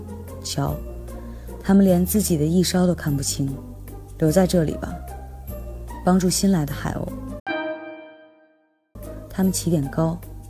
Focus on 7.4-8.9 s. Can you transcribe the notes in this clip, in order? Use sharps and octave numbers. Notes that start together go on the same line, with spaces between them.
D#4 E4 G5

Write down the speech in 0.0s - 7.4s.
瞧，他们连自己的一梢都看不清。留在这里吧，帮助新来的海鸥。